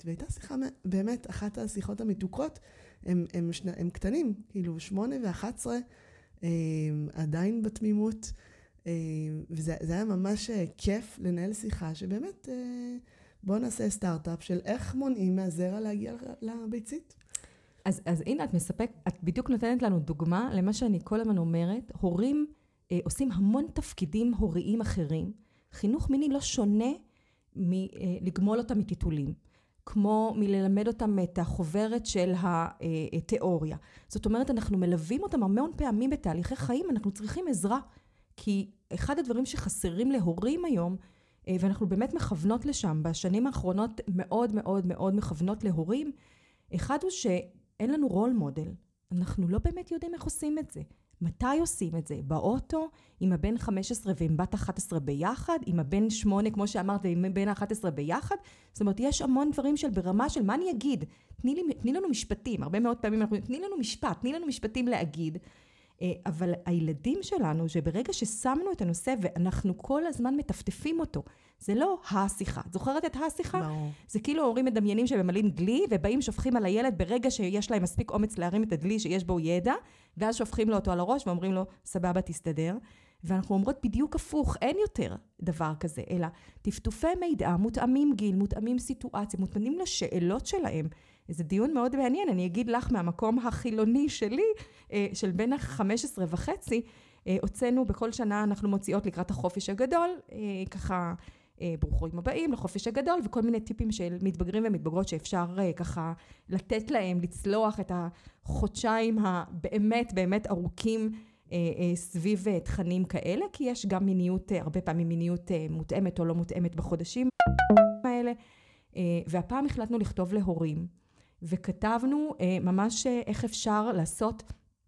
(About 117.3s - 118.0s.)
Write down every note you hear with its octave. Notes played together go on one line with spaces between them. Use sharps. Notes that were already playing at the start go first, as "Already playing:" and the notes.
F5
C2
F#5
G#3
E5